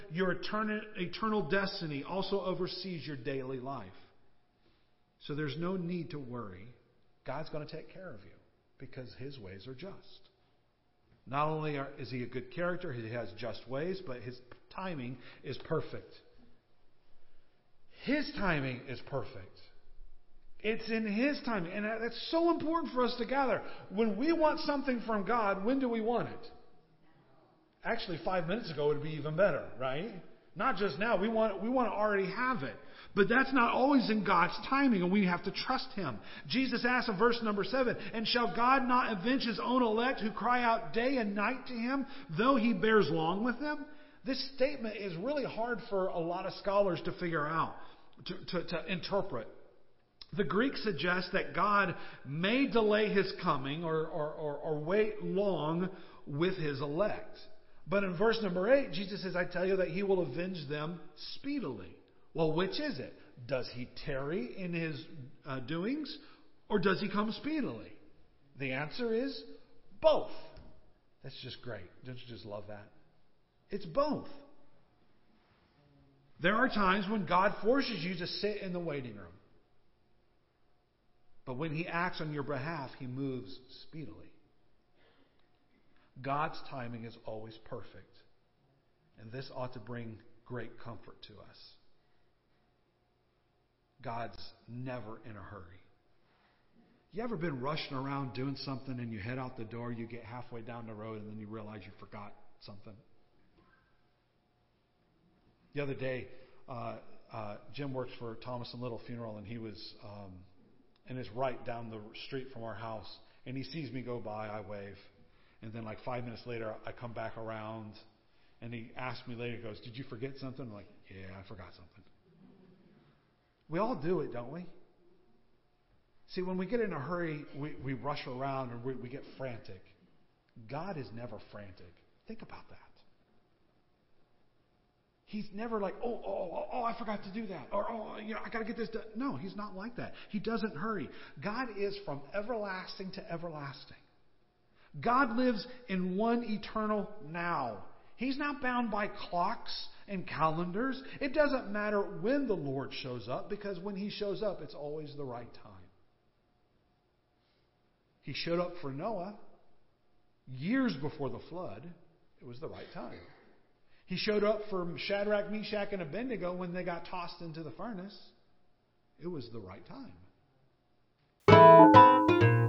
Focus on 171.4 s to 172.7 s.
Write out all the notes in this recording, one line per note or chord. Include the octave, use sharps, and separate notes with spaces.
E3 A3 E4 G#4
D#4 C5
B3 C4 C5 B5
F4
A#2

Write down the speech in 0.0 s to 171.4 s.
your eternal destiny, also oversees your daily life. So there's no need to worry. God's going to take care of you because his ways are just. Not only are, is he a good character, he has just ways, but his timing is perfect. His timing is perfect. It's in His time. And that's so important for us to gather. When we want something from God, when do we want it? Actually, five minutes ago would be even better, right? Not just now. We want, we want to already have it. But that's not always in God's timing, and we have to trust Him. Jesus asks in verse number seven, And shall God not avenge His own elect who cry out day and night to Him, though He bears long with them? This statement is really hard for a lot of scholars to figure out, to, to, to interpret. The Greek suggests that God may delay his coming or, or, or, or, wait long with his elect. But in verse number 8, Jesus says, I tell you that he will avenge them speedily. Well, which is it? Does he tarry in his uh, doings or does he come speedily? The answer is both. That's just great. Don't you just love that? It's both. There are times when God forces you to sit in the waiting room. But when he acts on your behalf, he moves speedily. God's timing is always perfect. And this ought to bring great comfort to us. God's never in a hurry. You ever been rushing around doing something and you head out the door, you get halfway down the road, and then you realize you forgot something? The other day, uh, uh, Jim works for Thomas and Little Funeral, and he was um, and it's right down the street from our house. And he sees me go by, I wave. And then, like five minutes later, I come back around And he asks me later, he goes, Did you forget something? I'm like, Yeah, I forgot something. We all do it, don't we? See, when we get in a hurry, we, we rush around and we, we get frantic. God is never frantic. Think about that. He's never like, oh, oh, oh, oh, I forgot to do that. Or, oh, you know, I got to get this done. No, he's not like that. He doesn't hurry. God is from everlasting to everlasting. God lives in one eternal now. He's not bound by clocks and calendars. It doesn't matter when the Lord shows up because when he shows up, it's always the right time. He showed up for Noah years before the flood. It was the right time. He showed up for Shadrach, Meshach, and Abednego when they got tossed into the furnace. It was the right time.